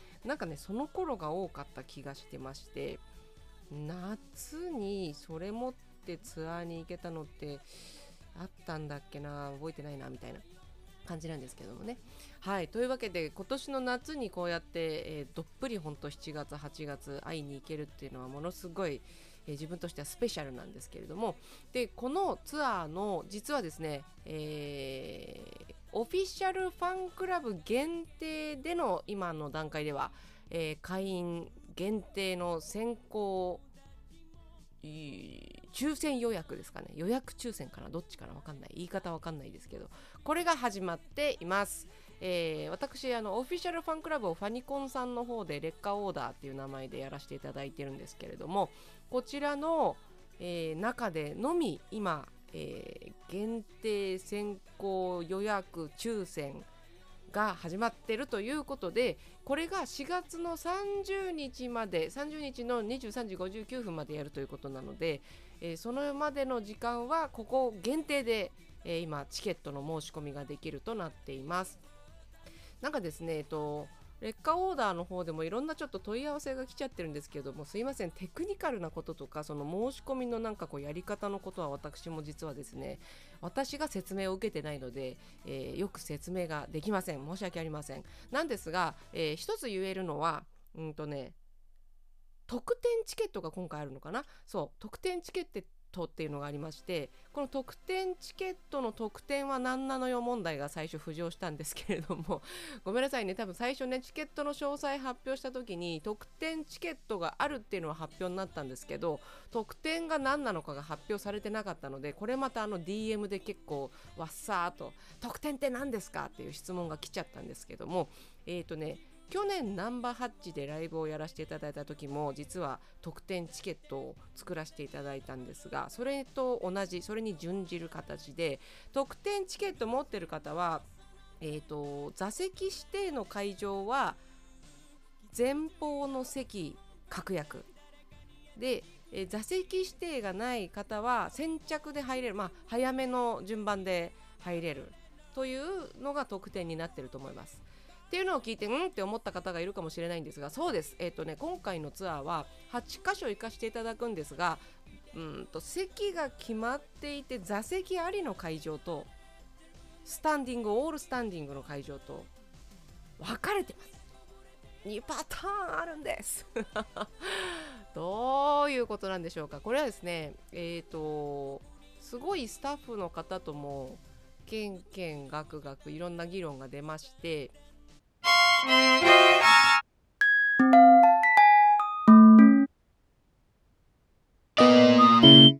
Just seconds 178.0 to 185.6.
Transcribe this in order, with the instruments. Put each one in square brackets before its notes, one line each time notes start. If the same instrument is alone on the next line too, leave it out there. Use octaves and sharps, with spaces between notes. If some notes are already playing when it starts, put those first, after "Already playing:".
[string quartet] F5 C6 C#6
C4 E5 C6
F4 F#4 C5 D#5 E5 G5
G#5 A#5 C#6 E6 F6 A6
[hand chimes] G#6
C4
F5
A5
B6
G#5
D#6
A3
C#4
[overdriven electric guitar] A#3 D5 [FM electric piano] B3 D#5
[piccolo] D#6
[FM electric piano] C#3 E4 [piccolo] G7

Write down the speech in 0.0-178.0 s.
なんかねその頃が多かった気がしてまして夏にそれ持ってツアーに行けたのってあったんだっけな覚えてないなみたいな。感じなんですけどもね。はいというわけで今年の夏にこうやって、えー、どっぷり本当7月8月会いに行けるっていうのはものすごい、えー、自分としてはスペシャルなんですけれどもでこのツアーの実はですね、えー、オフィシャルファンクラブ限定での今の段階では、え、会員限定の先行抽選予約ですかね。予約抽選かなどっちかな分かんない言い方分かんないですけどこれが始まっています、えー、私あのオフィシャルファンクラブをファニコンさんの方で劣化オーダーっていう名前でやらせていただいてるんですけれどもこちらの、えー、中でのみ今、えー、限定先行予約抽選 が始まってるということでこれが4月の30日まで30日の23時59分までやるということなので、えー、そのまでの時間はここ限定で、えー、今チケットの申し込みができるとなっています。なんかですね、えっと劣化オーダーの方でもいろんなちょっと問い合わせが来ちゃってるんですけどもすいませんテクニカルなこととかその申し込みのなんかこうやり方のことは私も実はですね私が説明を受けてないので、えー、よく説明ができません。申し訳ありません。なんですが、えー、一つ言えるのはうんとね特典チケットが今回あるのかな？そう特典チケットっていうのがありましてこの特典チケットの特典は何なのよ問題が最初浮上したんですけれども ごめんなさいね多分最初ねチケットの詳細発表した時に特典チケットがあるっていうのは発表になったんですけど特典が何なのかが発表されてなかったのでこれまたあの DM で結構わっさーと「特典って何ですか?」っていう質問が来ちゃったんですけども えっ、ー、とね去年ナンバーハッチでライブをやらせていただいた時も実は特典チケットを作らせていただいたんですがそれと同じそれに準じる形で特典チケット持ってる方は、えーと、座席指定の会場は前方の席確約で、え、座席指定がない方は先着で入れる、まあ、早めの順番で入れるというのが特典になってると思います。っていうのを聞いてうんって思った方がいるかもしれないんですがそうです、えーとね、今回のツアーは8箇所行かせていただくんですが うんと席が決まっていて座席ありの会場とスタンディングオールスタンディングの会場と分かれてます。2パターンあるんです。どういうことなんでしょうか。これはですねえっ、ー、とすごいスタッフの方ともけんけんがくがくいろんな議論が出まして